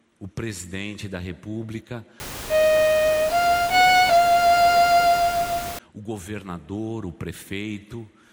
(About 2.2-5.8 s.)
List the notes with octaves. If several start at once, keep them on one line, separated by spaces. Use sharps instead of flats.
D#5
F5
F#5
F5